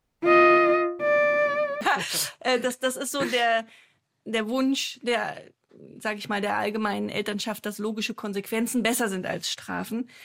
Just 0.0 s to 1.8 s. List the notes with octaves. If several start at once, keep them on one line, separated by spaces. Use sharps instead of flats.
F4 D#5
D5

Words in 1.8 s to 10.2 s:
äh, das, das ist so der, der Wunsch, der sage ich mal, der allgemeinen Elternschaft, dass logische Konsequenzen besser sind als Strafen,